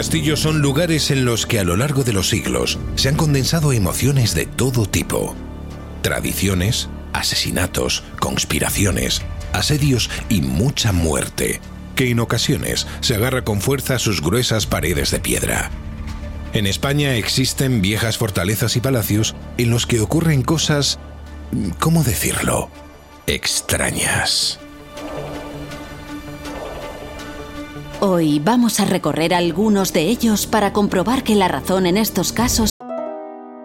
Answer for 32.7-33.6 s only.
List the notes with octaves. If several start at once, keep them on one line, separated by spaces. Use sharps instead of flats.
B3
E5
D#4
G4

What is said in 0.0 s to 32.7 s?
Castillos son lugares en los que a lo largo de los siglos se han condensado emociones de todo tipo. Tradiciones, asesinatos, conspiraciones, asedios y mucha muerte, que en ocasiones se agarra con fuerza a sus gruesas paredes de piedra. En España existen viejas fortalezas y palacios en los que ocurren cosas, ¿cómo decirlo?, extrañas. Hoy vamos a recorrer algunos de ellos para comprobar que la razón en estos casos